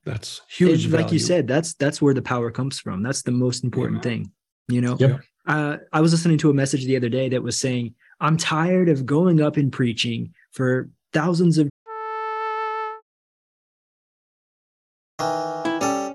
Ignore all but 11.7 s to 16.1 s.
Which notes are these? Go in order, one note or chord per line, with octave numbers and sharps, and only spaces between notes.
A4
D#3 E3
E4
G3 C#4 A4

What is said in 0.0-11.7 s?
that's huge. like you said, that's that's where the power comes from. That's the most important yeah. thing. You know, yep. uh, I was listening to a message the other day that was saying, "I'm tired of going up and preaching for thousands of